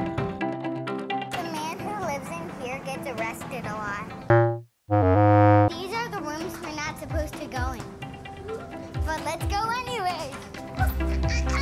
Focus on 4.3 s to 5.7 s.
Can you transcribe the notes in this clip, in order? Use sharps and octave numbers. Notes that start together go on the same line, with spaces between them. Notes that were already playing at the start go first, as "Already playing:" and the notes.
Already playing: A#2
G#2
F#2
G#2